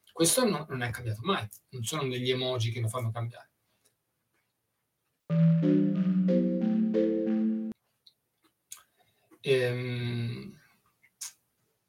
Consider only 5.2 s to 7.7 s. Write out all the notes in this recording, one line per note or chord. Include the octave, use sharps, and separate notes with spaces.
E3
G3 D4 F#4 C5
F#3
B3 E4 G4 C5
A3
E4 A4 C5
A3